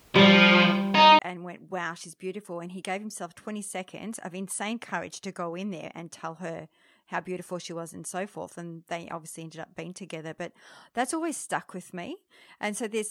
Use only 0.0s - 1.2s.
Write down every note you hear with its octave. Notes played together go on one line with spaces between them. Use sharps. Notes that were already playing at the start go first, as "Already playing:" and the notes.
F3 G3
D#4